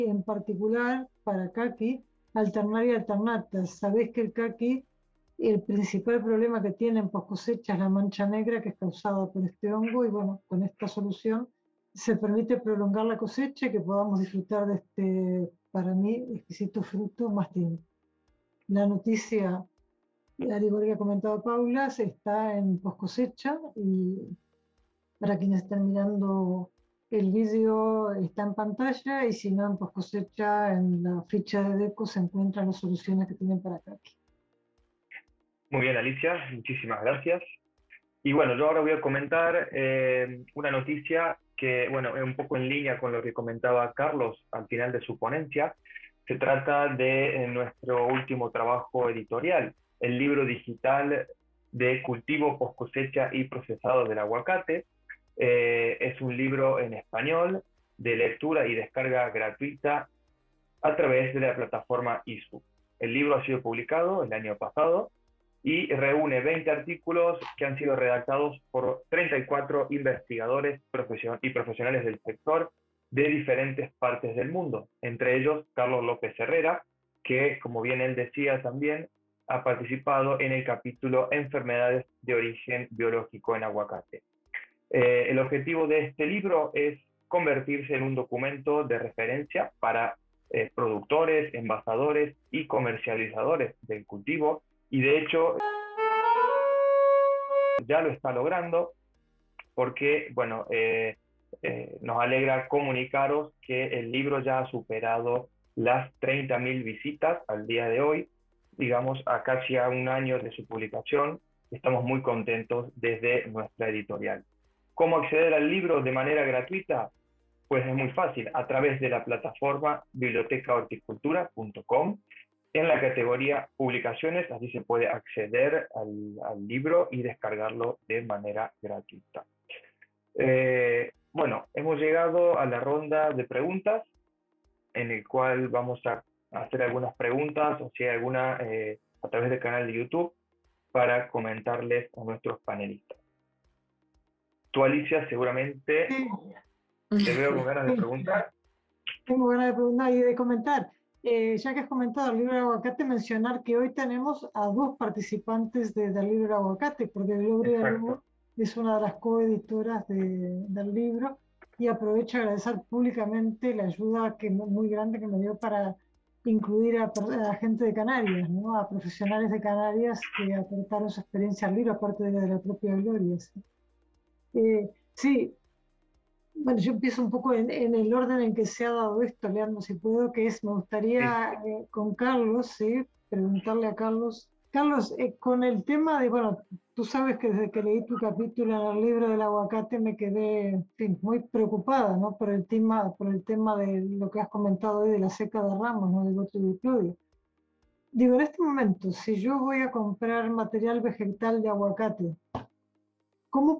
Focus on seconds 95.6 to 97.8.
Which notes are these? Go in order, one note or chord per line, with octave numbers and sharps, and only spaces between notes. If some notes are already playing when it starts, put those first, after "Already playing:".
Already playing: G#4
A4
A4
A#4
B4
C#5
C#5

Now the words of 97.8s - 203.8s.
ya lo está logrando porque, bueno, eh, eh, nos alegra comunicaros que el libro ya ha superado las 30.000 visitas al día de hoy, digamos, a casi un año de su publicación. Estamos muy contentos desde nuestra editorial. ¿Cómo acceder al libro de manera gratuita? Pues es muy fácil, a través de la plataforma bibliotecahorticultura.com en la categoría publicaciones, así se puede acceder al, libro y descargarlo de manera gratuita. Eh, bueno, hemos llegado a la ronda de preguntas, en el cual vamos a hacer algunas preguntas, o si hay alguna, eh, a través del canal de YouTube, para comentarles a nuestros panelistas. Tú, Alicia, seguramente te veo con ganas de preguntar. Tengo ganas de preguntar y de comentar. Eh, ya que has comentado el libro de aguacate, mencionar que hoy tenemos a dos participantes del libro de aguacate, porque Gloria es una de las coeditoras del libro y aprovecho a agradecer públicamente la ayuda que, muy grande que me dio para incluir a, la gente de Canarias, ¿no? a profesionales de Canarias que aportaron su experiencia al libro, aparte de, la propia Gloria. ¿sí? Eh, sí, bueno, yo empiezo un poco en, el orden en que se ha dado esto, Leandro, si puedo, que es, me gustaría eh, con Carlos, ¿sí? preguntarle a Carlos, Carlos, eh, con el tema de, bueno, tú sabes que desde que leí tu capítulo en el libro del aguacate me quedé, en fin, muy preocupada, ¿no? Por el tema, por el tema de lo que has comentado hoy de la seca de ramos, ¿no? De Botribiplodia. Digo, en este momento, si yo voy a comprar material vegetal de aguacate, ¿cómo